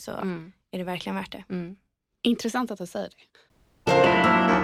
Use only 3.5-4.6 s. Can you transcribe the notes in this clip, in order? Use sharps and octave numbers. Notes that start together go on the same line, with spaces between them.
C#2 D4 A#4 C5 F5
F2 F3 F#3 A3 C4 E4 F5 E7
A#3 C5 F5 E6
D#2 D4